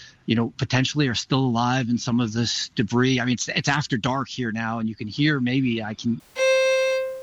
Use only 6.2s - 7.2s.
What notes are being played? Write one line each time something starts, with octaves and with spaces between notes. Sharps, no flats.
C5